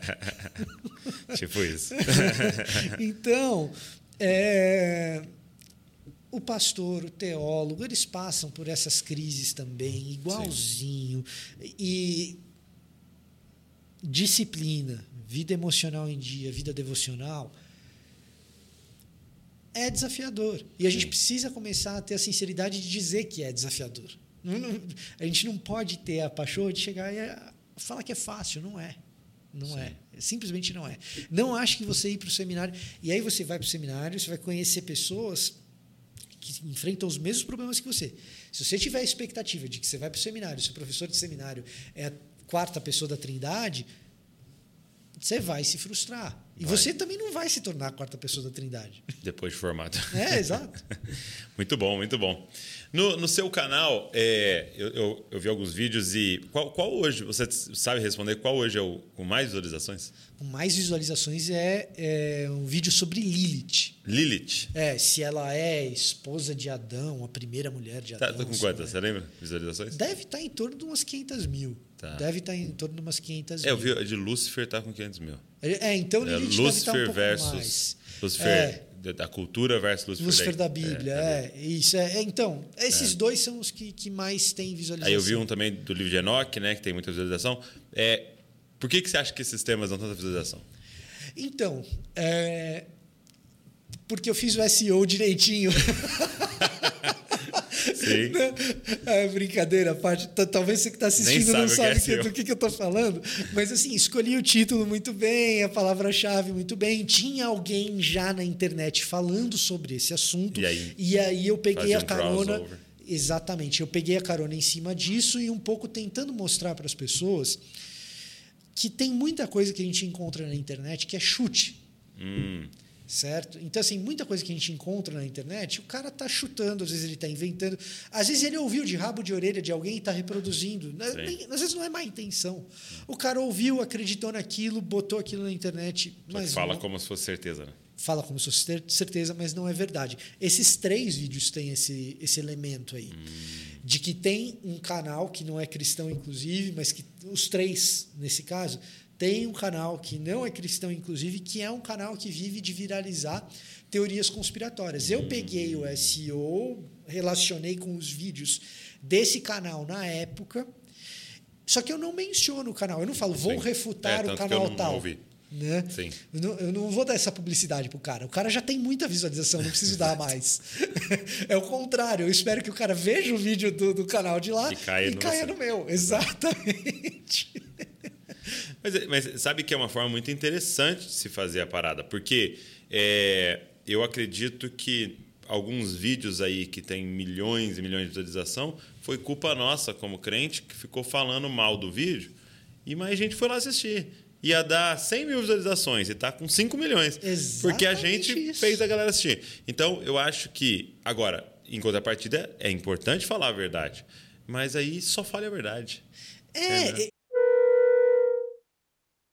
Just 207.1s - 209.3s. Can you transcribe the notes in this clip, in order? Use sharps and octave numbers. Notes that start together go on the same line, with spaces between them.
A#4 B4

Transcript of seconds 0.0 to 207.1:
tipo isso. então, é, o pastor, o teólogo, eles passam por essas crises também, igualzinho. Sim. E disciplina, vida emocional em dia, vida devocional, é desafiador. E a gente precisa começar a ter a sinceridade de dizer que é desafiador. A gente não pode ter a paixão de chegar e falar que é fácil, não é. Não Sim. é. Simplesmente não é. Não acho que você ir para o seminário. E aí você vai para o seminário, você vai conhecer pessoas que enfrentam os mesmos problemas que você. Se você tiver a expectativa de que você vai para o seminário, seu professor de seminário é a quarta pessoa da Trindade, você vai se frustrar. E vai. você também não vai se tornar a quarta pessoa da Trindade. Depois de formado. É, exato. muito bom, muito bom. No, no seu canal, é, eu, eu, eu, vi alguns vídeos e qual, qual, hoje, você sabe responder, qual hoje é o com mais visualizações? Com mais visualizações é, é um vídeo sobre Lilith. Lilith? É, se ela é esposa de Adão, a primeira mulher de Adão. Tá, com quantas? É. Você lembra? Visualizações? Deve estar em torno de umas 500 mil. Tá. Deve estar em torno de umas 500 mil. É, eu vi de Lúcifer está com 500 mil. É, então é, Lilith Lúcifer estar um versus mais. Lúcifer é. da cultura versus Lúcifer, Lúcifer da, da Bíblia. É, é, isso é. Então, esses dois são os que, que mais têm visualização. Aí eu vi um também do livro de Enoch, né, que tem muita visualização. É, por que, que você acha que esses temas dão tanta visualização? Então, é, porque eu fiz o SEO direitinho. Sim. É, brincadeira, parte. Talvez você que está assistindo não sabe que é do que, que eu estou falando. Mas assim, escolhi o título muito bem, a palavra-chave muito bem. Tinha alguém já na internet falando sobre esse assunto. E aí, e aí eu peguei a carona. Exatamente, eu peguei a carona em cima disso e um pouco tentando mostrar para as pessoas que tem muita coisa que a gente encontra na internet que é chute. Hum certo? Então, assim, muita coisa que a gente encontra na internet, o cara está chutando, às vezes ele está inventando, às vezes ele ouviu de rabo de orelha de alguém e está reproduzindo. Né? Nem, às vezes não é má intenção. O cara ouviu, acreditou naquilo, botou aquilo na internet. Mas fala não, como se fosse certeza, né? Fala como se fosse certeza, mas não é verdade. Esses três vídeos têm esse, esse elemento aí. Hum. De que tem um canal que não é cristão, inclusive, mas que os três, nesse caso, tem um canal que não é cristão, inclusive, que é um canal que vive de viralizar teorias conspiratórias. Eu peguei o SEO, relacionei com os vídeos desse canal na época, só que eu não menciono o canal. Eu não falo, vou Sim. refutar é, o canal tal. Ouvi. Né? Sim. Eu não, eu, não, vou dar essa publicidade pro cara. O cara já tem muita visualização, não preciso dar mais. é o contrário. Eu espero que o cara veja o vídeo do, do canal de lá e caia, e no, caia no meu. Exatamente. Mas, mas, sabe que é uma forma muito interessante de se fazer a parada, porque é, eu acredito que alguns vídeos aí que tem milhões e milhões de visualização foi culpa nossa como crente que ficou falando mal do vídeo e mais gente foi lá assistir. Ia dar 100 mil visualizações e está com 5 milhões. Exatamente porque a gente isso. fez a galera assistir. Então, eu acho que, agora, em contrapartida, é importante falar a verdade. Mas aí só fale a verdade. É, é né?